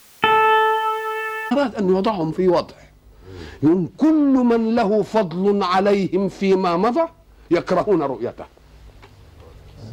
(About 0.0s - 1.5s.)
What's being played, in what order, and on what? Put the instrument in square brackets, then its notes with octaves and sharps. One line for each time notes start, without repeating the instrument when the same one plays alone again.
[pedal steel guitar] A4